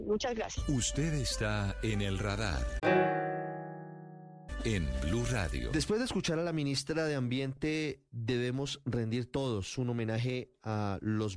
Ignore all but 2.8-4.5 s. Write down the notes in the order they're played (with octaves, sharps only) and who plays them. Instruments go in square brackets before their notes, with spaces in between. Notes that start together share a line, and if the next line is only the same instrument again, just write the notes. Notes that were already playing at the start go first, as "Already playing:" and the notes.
[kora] D#3 E3 F#3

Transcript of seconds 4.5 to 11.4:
en Blue Radio. Después de escuchar a la ministra de Ambiente, debemos rendir todos un homenaje a los